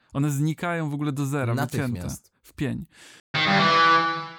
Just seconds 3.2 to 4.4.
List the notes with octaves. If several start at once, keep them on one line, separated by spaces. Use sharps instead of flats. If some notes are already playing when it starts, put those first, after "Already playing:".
D#3
G2
E3